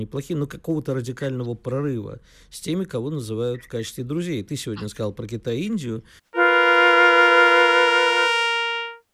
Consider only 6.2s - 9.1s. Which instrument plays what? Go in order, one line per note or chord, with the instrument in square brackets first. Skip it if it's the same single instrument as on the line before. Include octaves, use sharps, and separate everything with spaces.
[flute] F4 [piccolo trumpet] A#4 [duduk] B4